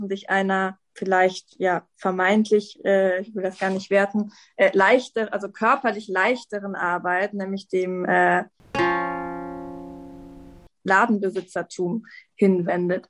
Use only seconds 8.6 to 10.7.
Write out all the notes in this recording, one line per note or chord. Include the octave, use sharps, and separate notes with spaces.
F3 C#4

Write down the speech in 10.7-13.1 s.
Ladenbesitzertum hinwendet.